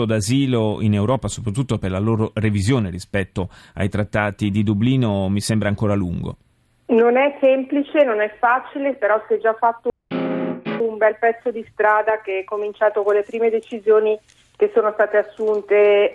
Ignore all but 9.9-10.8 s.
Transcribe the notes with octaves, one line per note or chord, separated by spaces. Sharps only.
B2 F3 G#3 C4 C#4
E3 A3 G#4 B4 C#5 D5